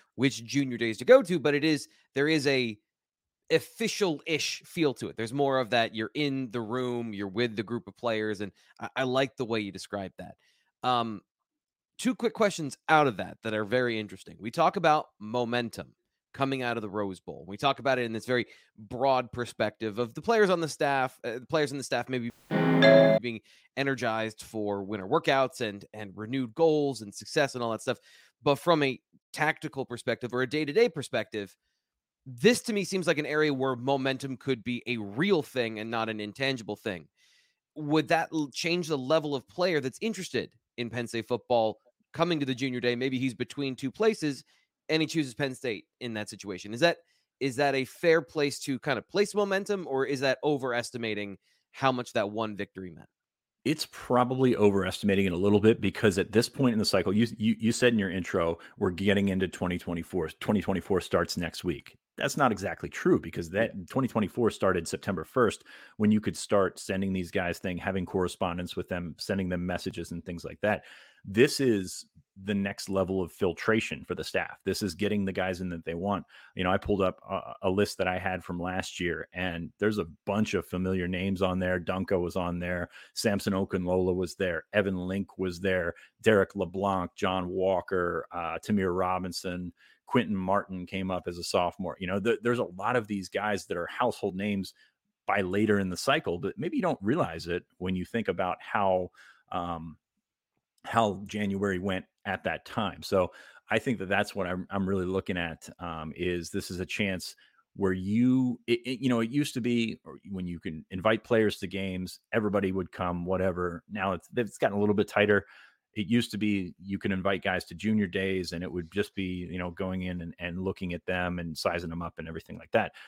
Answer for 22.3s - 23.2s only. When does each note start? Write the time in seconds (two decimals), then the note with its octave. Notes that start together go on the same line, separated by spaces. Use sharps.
22.51 E3 G#3 C4
22.82 C#5 E5